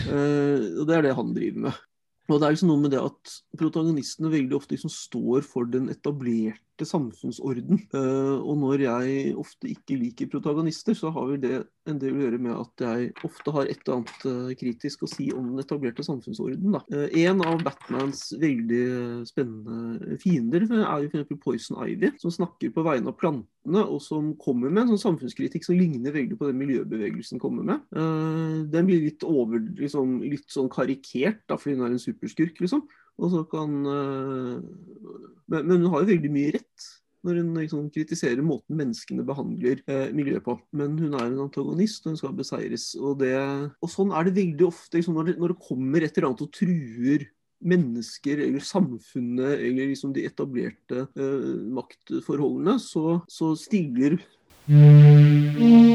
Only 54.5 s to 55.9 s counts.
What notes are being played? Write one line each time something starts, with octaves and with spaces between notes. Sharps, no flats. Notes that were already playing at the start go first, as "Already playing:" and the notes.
D3
A#3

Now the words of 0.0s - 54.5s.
Uh, og Det er det han driver med. Og det er liksom noe med det at Protagonistene veldig ofte liksom står for den etablerte samfunnsorden. Uh, og når jeg ofte ikke liker protagonister, så har vel det en del å gjøre med at jeg ofte har et eller annet uh, kritisk å si om den etablerte samfunnsorden. Uh, en av Batmans veldig spennende fiender er jo f.eks. Poison Ivy, som snakker på vegne av plantene, og som kommer med en sånn samfunnskritikk som ligner veldig på den miljøbevegelsen kommer med. den blir litt, over, liksom, litt sånn karikert, da, fordi hun er en superskurk, liksom. Og så kan uh, men, men, hun har jo veldig mye rett når hun liksom, kritiserer måten menneskene behandler uh, miljøet på. Men hun er en antagonist, og hun skal beseires. Og, det, og sånn er det veldig ofte liksom, når, det, når, det, kommer et eller annet og truer mennesker eller samfunnet eller liksom de etablerte uh, maktforholdene, så, så stiller